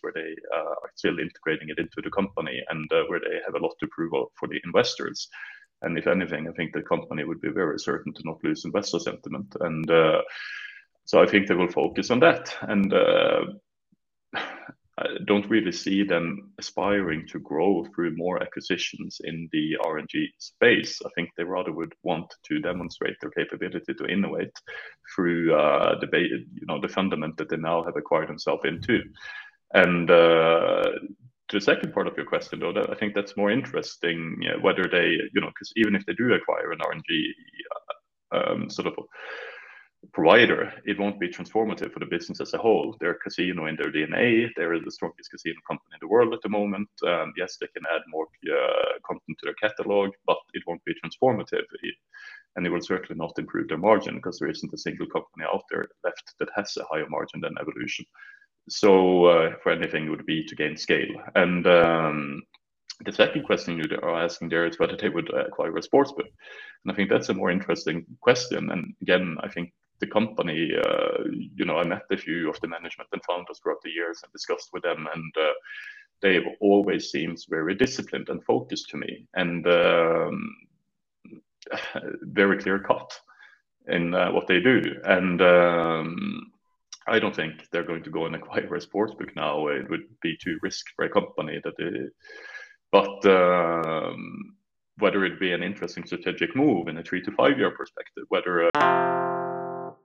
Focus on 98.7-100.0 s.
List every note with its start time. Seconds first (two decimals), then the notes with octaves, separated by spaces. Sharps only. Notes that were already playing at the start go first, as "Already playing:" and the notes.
98.75 D3
98.81 C3 F3